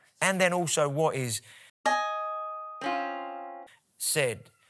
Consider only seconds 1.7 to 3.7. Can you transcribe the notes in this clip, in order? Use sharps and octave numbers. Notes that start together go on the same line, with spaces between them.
D#5 G#5
C4 C#4 F4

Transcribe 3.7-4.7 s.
said.